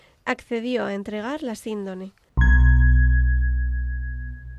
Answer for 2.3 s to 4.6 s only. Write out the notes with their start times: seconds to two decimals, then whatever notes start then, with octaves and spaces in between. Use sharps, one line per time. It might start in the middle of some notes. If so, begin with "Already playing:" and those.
2.37 B1 G#6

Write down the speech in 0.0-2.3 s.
accedió a entregar la síndone,